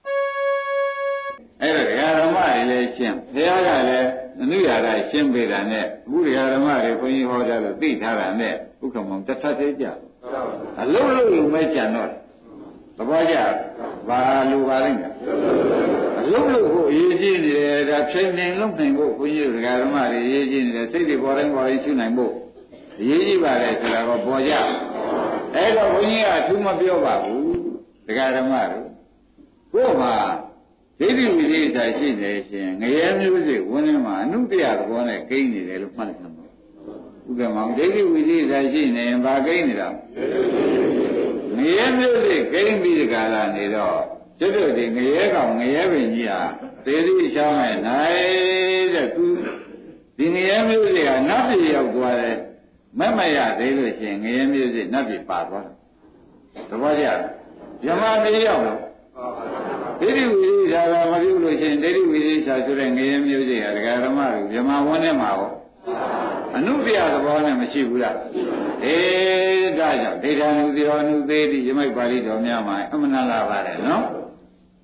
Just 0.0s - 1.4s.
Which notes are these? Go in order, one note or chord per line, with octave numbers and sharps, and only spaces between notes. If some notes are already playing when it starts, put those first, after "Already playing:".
C#5